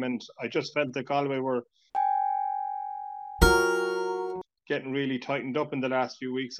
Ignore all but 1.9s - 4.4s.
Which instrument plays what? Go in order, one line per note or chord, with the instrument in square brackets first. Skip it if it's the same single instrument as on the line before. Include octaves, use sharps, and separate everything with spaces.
[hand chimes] G5 G#5
[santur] F#3 [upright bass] F4 [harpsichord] A#4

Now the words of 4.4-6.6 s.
getting really tightened up in the last few weeks.